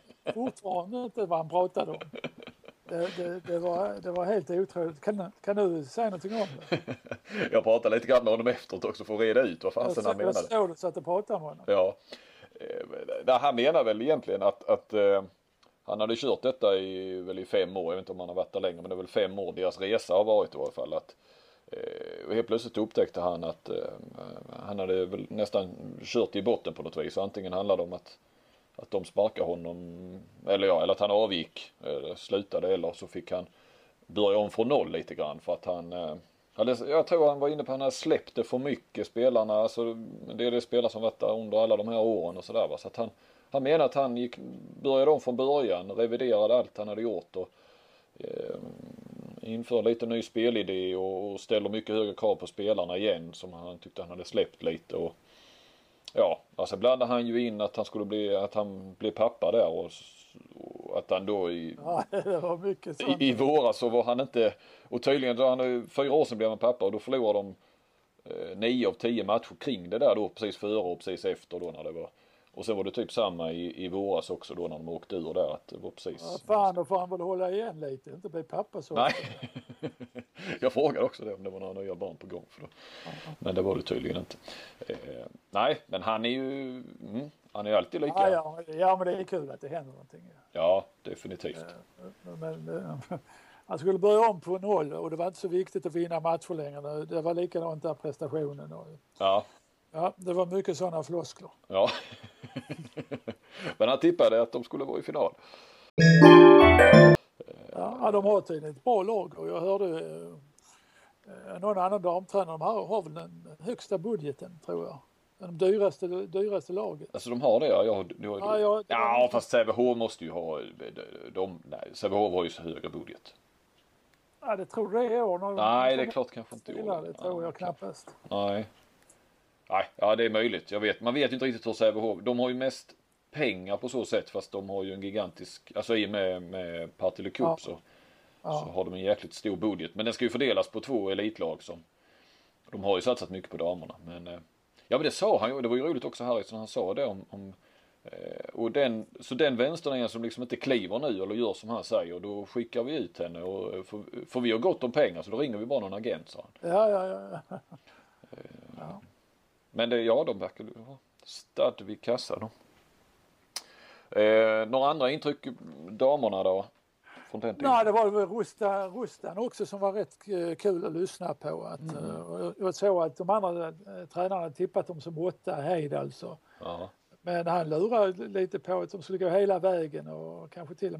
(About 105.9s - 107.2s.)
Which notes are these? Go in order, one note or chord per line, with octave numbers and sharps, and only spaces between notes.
D3 E3 G#6 A#6
D4 F4 G4 D5 G#5 C6
E2 E5 F#5 A5 C#6
B4 C5 D5 D#5 G5
D#3 A3 F4 D5 A6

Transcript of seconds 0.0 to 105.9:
fortfarande inte vad han pratade om. Det, det, det, var, det var helt otroligt. Kan, kan du säga någonting om det? Jag pratade lite grann med honom efteråt också för att reda ut vad fasen han så, jag menade. såg du så att du pratade med honom. Ja. Eh, Han menar väl egentligen att, att eh, han hade kört detta i, väl i fem år. Jag vet inte om han har varit där längre men det är väl fem år deras resa har varit i alla fall. Att, eh, helt plötsligt upptäckte han att eh, han hade väl nästan kört i botten på något vis. Antingen handlade det om att, att de sparkade honom eller ja, eller att han avgick, eller slutade eller så fick han börja om från noll lite grann för att han eh, jag tror han var inne på att han hade släppt det för mycket spelarna. Alltså, det är det spelare som varit där under alla de här åren och sådär. va. Så att han, han menar att han gick, började om från början, reviderade allt han hade gjort och eh, inför lite ny spelidé och, och ställer mycket högre krav på spelarna igen som han tyckte han hade släppt lite. Och, ja, alltså blandade han ju in att han skulle bli, att han blev pappa där och, och att han då i, Ja, i, i våras så var han inte, och tydligen så han, fyra år sedan blev han pappa och då förlorade de eh, nio av tio matcher kring det där då precis före och precis efter då när det var. Och sen var det typ samma i, i våras också då när de åkte ur där att det var precis. Ja, fan, då får han väl hålla igen lite. Inte bli pappa så. Nej. jag frågade också det om det var några nya barn på gång. För då. Men det var det tydligen inte. Eh, nej, men han är ju, mm, han är ju alltid lika. Ja, ja, ja, men det är kul att det händer någonting. Ja. Definitivt. Men, eh, han skulle börja om på noll och det var inte så viktigt att vinna matcher längre. Det var likadant där prestationen. Ja, ja, det var mycket sådana floskler. ja. men han tippade att de skulle vara i final.